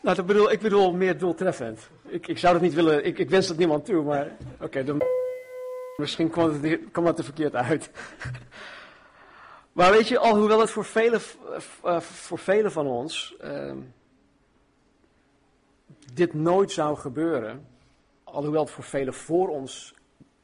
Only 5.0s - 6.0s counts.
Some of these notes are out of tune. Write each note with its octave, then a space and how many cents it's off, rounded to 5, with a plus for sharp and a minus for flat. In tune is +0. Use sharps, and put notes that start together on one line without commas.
B4 +40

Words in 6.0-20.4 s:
misschien kwam het, kwam het er verkeerd uit. Maar weet je, alhoewel het voor velen, uh, voor velen van ons uh, dit nooit zou gebeuren, alhoewel het voor velen voor ons